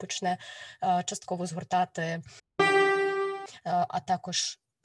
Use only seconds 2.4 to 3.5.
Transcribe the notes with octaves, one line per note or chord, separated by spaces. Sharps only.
G4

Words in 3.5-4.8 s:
а також